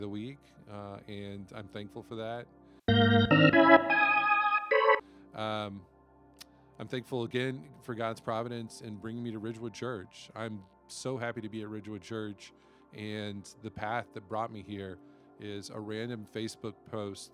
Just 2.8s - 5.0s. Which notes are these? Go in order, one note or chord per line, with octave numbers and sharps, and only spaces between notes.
G#2 A#3 F5 G6 A#6
D#3 C4 D4 A#5 E6 F6
C#4 E4 E5 G#5 B5
G#5 D#6
A4 C5 C#5 B5